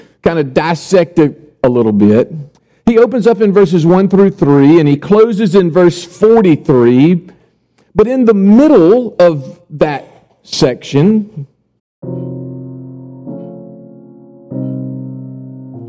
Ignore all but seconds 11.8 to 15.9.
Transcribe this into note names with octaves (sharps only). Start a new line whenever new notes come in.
F2 C3 D#3 F#3
C#3 F3 A3 C#4
C3 D#3 G3 C4 D#4
A#2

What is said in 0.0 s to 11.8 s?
kind of dissect it a little bit, he opens up in verses 1 through 3, and he closes in verse 43. But in the middle of that section,